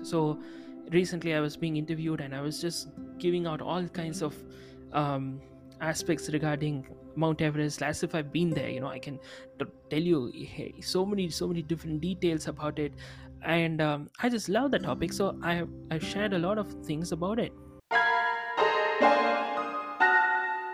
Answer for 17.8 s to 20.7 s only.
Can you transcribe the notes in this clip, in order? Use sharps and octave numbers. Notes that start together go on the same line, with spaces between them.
A#4 F5 B5 G#6
G#4 A4 C5 D#5 A#5
A#3 D4 C5 F5 G#5
D#6
F#4 A5 F6 F#6 A#6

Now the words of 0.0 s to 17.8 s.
So recently i was being interviewed and i was just giving out all kinds of um, aspects regarding Mount Everest as if I've been there. You know, I can t- tell you hey, so many, so many different details about it, and um, I just love the topic. So I have I've shared a lot of things about it.